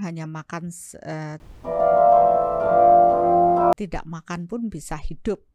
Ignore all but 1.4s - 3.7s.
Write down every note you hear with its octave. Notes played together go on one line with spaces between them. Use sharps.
C3 E3 A#3 A#4 D5
D5 F5
C5 E5
A2 E3 A3 C5 E5
G2 D3 F3 C4 D5 F5
G2 F3 C4
G3 A#3 C5 E5